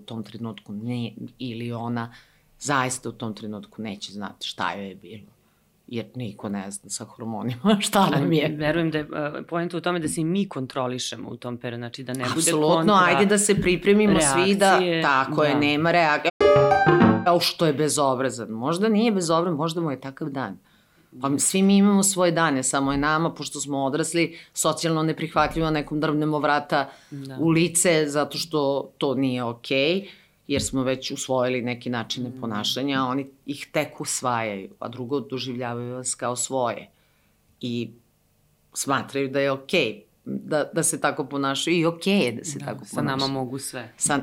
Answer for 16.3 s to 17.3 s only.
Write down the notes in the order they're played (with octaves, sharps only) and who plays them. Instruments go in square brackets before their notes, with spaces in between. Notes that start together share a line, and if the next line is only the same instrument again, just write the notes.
[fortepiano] G#4 D5
[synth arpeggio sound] C#3
[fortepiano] G5
[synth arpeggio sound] D#3 F4
A2 F#3 A#3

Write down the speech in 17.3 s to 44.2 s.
evo što je bezobrazan, možda nije bezobrazan, možda mu je takav dan. Pa svi mi imamo svoje dane, samo je nama, pošto smo odrasli, socijalno neprihvatljivo nekom drvnemo vrata da. u lice, zato što to nije okej. Okay jer smo već usvojili neki načine mm. ponašanja, a oni ih tek usvajaju, a drugo doživljavaju vas kao svoje. I smatraju da je okej okay da, da se tako ponašaju i okej okay je da se da, tako ponašaju. Sa nama mogu sve. Sa,